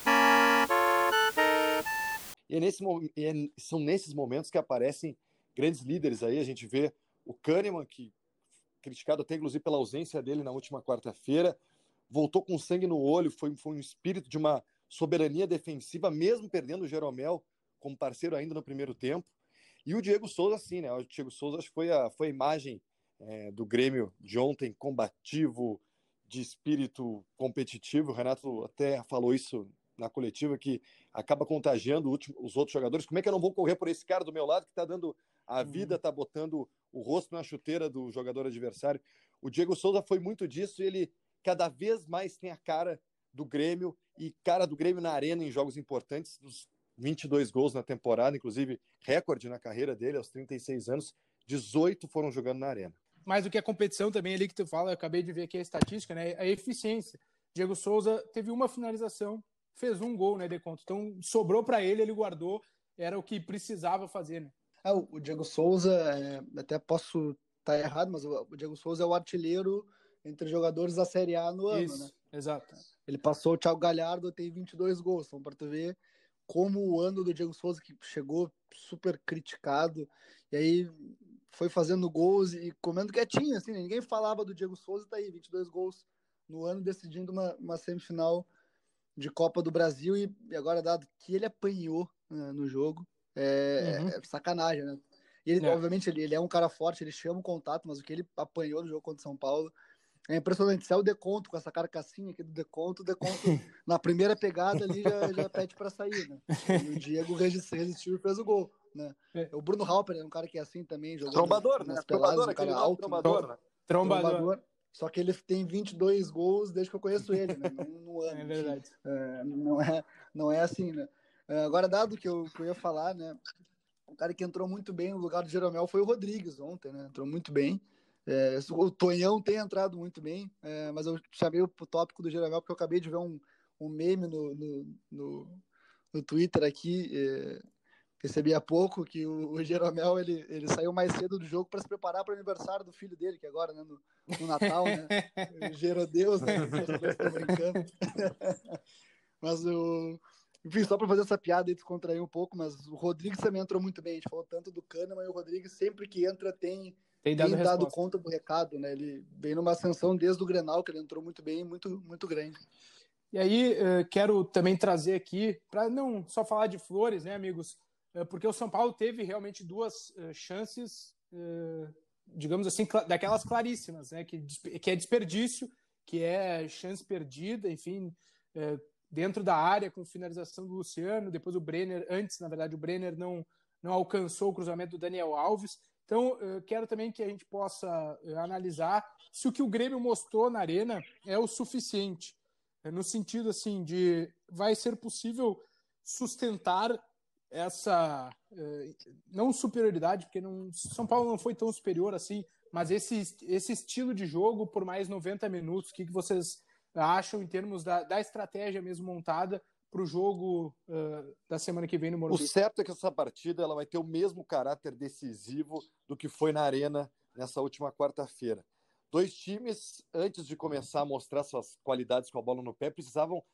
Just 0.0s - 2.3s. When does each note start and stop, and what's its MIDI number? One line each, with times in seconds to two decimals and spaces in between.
0.06 0.64 58
0.06 0.64 61
0.06 0.64 70
0.06 0.64 80
0.06 0.64 81
0.06 0.64 83
0.70 1.09 65
0.70 1.09 69
0.70 1.09 73
1.12 1.28 69
1.12 1.28 90
1.37 1.80 63
1.37 1.80 69
1.37 1.80 70
1.37 1.80 75
1.37 1.80 82
1.86 2.16 81